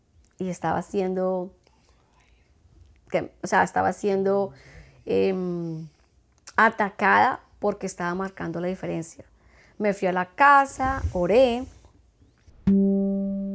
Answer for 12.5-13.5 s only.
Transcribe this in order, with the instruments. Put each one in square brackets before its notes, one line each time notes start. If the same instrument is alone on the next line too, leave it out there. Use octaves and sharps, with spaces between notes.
[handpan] G3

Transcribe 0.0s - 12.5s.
y estaba que, o sea, estaba siendo em, atacada porque estaba marcando la diferencia. Me fui a la casa, oré,